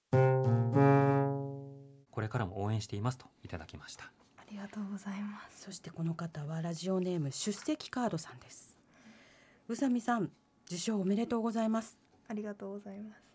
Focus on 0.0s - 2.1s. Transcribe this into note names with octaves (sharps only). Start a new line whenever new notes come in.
C3
A#2
C#3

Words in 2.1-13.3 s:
これからも応援していますといただきました。ありがとうございます。そしてこの方はラジオネーム出席カードさんです。宇佐美さん受賞おめでとうございます。ありがとうございます。